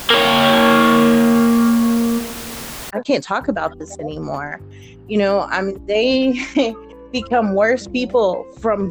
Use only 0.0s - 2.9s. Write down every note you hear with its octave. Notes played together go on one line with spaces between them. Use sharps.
A#3 C#5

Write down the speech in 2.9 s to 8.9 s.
I can't talk about this anymore. You know, I mean, they become worse people from